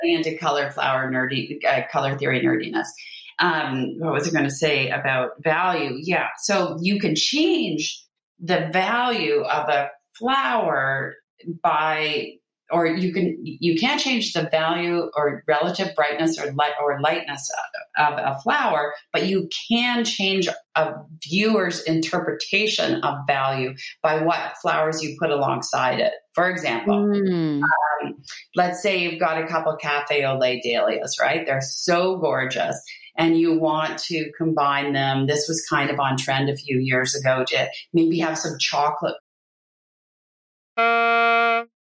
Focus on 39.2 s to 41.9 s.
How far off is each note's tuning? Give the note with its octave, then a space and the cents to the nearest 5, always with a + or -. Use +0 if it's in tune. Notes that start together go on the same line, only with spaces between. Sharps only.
A#3 -5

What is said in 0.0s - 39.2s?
into color flower nerdy, uh, color theory nerdiness. Um, what was I going to say about value? Yeah, so you can change the value of a flower by, or you can you can't change the value or relative brightness or light or lightness of, of a flower, but you can change a viewer's interpretation of value by what flowers you put alongside it. For example, Mm. let's say you've got a couple cafe au lait dahlias, right? They're so gorgeous. And you want to combine them. This was kind of on trend a few years ago to maybe have some chocolate